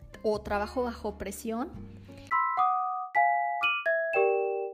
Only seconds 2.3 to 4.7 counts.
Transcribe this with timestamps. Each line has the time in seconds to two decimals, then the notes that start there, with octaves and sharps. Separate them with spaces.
2.31 B5 C6 E6 B6
2.57 F#5 D6 D#6
3.15 F5 G#5 B6
3.61 D6 F6 D#7 F#7
3.86 E5 G#6
4.13 G4 A#4 D5 G5 E7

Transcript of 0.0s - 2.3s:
o trabajo bajo presión,